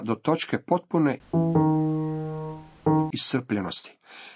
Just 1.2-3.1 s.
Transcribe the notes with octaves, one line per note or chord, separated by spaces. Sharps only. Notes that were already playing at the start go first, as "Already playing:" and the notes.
E3
D#3
D#3